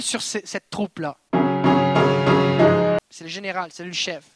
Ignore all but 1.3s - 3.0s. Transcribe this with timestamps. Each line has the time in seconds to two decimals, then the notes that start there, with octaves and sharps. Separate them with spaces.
1.33 C#3 F#3 C#4 G#4
1.64 C#3 F#3 C#4 G#4
1.95 C#3 F#3 C#4 G#4
2.26 C#3 F#3 C#4 G#4
2.59 G#2 F3 G#3 D#4 G#4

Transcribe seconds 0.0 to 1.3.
sur cette troupe-là.